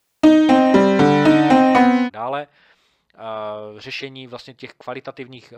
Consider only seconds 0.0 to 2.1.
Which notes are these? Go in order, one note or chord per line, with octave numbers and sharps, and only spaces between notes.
D#4
C4
G3
D3
D#4
C4
B3